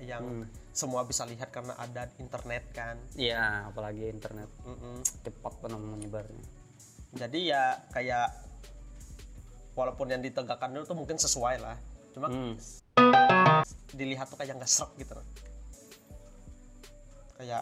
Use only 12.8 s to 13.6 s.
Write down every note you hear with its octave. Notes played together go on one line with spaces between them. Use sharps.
B3
G5
F#3
D#3